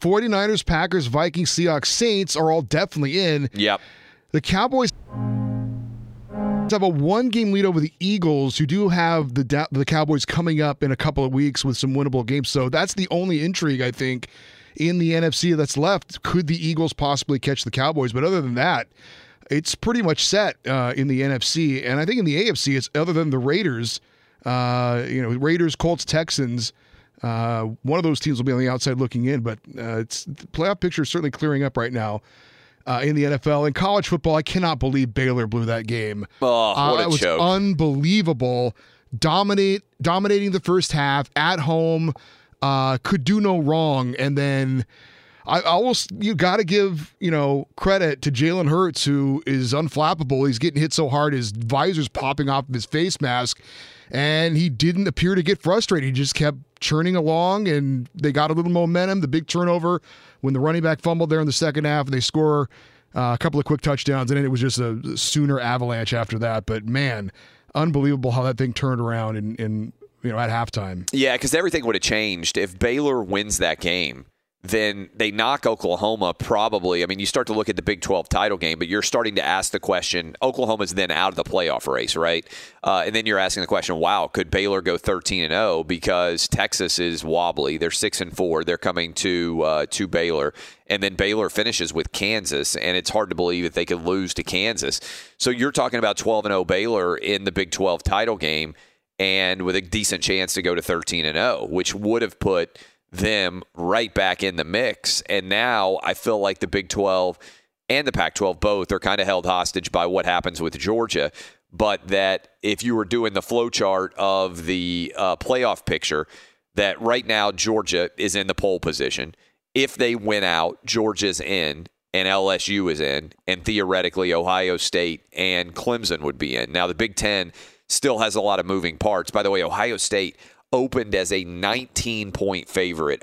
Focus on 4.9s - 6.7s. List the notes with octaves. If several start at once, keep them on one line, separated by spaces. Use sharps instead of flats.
A#2 G#3 C4
D3 G#3 C4